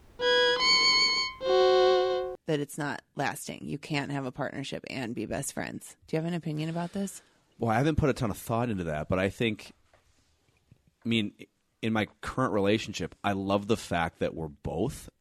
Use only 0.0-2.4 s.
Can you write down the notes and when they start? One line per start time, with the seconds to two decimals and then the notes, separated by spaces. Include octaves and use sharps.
0.21 B4 G#6
0.59 C6 C#7
1.43 F#4 C5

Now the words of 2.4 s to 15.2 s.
That it's not lasting. You can't have a partnership and be best friends. Do you have an opinion about this? Well, I haven't put a ton of thought into that, but I think, I mean, in my current relationship, I love the fact that we're both.